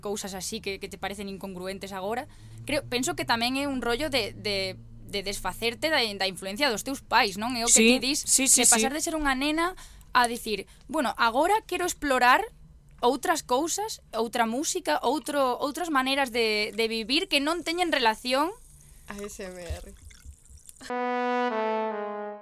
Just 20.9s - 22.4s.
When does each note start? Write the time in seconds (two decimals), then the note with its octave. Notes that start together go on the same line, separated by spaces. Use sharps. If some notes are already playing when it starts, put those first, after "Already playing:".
Already playing: B3
21.50 A3
21.91 G#3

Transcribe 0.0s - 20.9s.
cousas así que, que te parecen incongruentes agora, creo, penso que tamén é un rollo de, de de desfacerte da, da influencia dos teus pais, non? É o que sí, ti dis, sí, sí, de pasar sí. de ser unha nena a dicir, bueno, agora quero explorar outras cousas, outra música, outro, outras maneiras de, de vivir que non teñen relación ASMR.